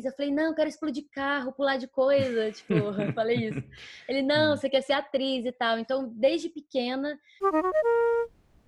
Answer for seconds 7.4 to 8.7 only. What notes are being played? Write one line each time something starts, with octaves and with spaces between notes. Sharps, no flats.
G4
D#4
F#4
D#5
A#4